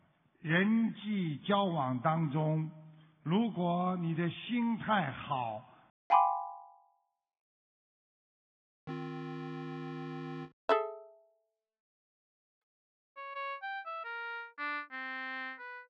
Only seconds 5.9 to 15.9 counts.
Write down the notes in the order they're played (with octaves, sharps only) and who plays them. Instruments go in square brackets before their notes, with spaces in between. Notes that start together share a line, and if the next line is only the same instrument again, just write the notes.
[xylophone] F5 G5 G#5 B5 C6 D6
[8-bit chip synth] D#3 C4 F4
[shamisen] G#4 A4 E5
[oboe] C#5
C#5
G5
E5
A#4
D4
C4
B4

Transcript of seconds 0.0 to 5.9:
人际交往当中，如果你的心态好，